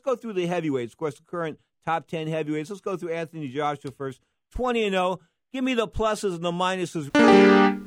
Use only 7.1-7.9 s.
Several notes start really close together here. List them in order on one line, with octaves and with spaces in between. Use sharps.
D4 A#3 G#4 G4 G3